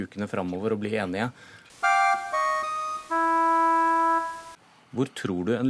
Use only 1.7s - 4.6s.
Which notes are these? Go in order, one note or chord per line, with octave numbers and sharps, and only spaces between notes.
F5 G5 D6 F6
D#5 C#6
D#6
E4